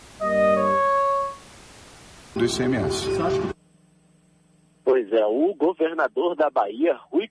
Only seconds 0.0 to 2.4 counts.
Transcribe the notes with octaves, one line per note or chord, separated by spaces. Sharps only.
G2 G3 A#3 D#5
C#5